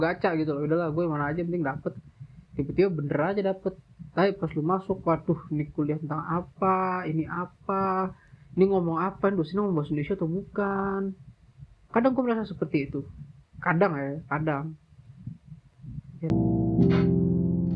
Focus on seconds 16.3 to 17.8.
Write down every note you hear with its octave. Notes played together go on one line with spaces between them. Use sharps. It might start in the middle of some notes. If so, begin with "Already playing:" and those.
Already playing: C2 A#2 F3
F2 C3 G3 C4 G4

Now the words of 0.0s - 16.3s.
gacha gitu loh. Udahlah gue mana aja penting dapet. Tiba-tiba bener aja dapet. Tapi pas lu masuk waduh ini kuliah tentang apa ini apa ini ngomong apa dosennya ngomong bahasa Indonesia atau bukan? Kadang gue merasa seperti itu. Kadang ya kadang ya